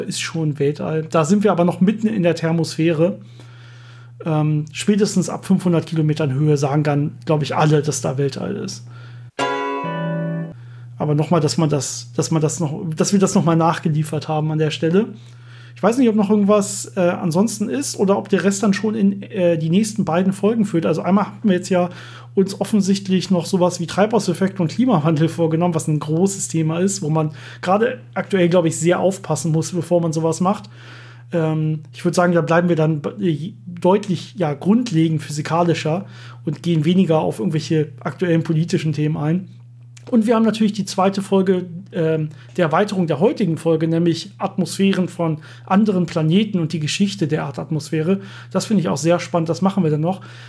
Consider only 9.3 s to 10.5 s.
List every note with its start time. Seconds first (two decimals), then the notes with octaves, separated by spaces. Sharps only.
9.39 C#4 F#4 G#4 B4 C#5 F5
9.83 E3 G3 D5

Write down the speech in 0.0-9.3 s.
ist schon Weltall. Da sind wir aber noch mitten in der Thermosphäre. Ähm, spätestens ab 500 Kilometern Höhe sagen dann, glaube ich, alle, dass da Weltall ist.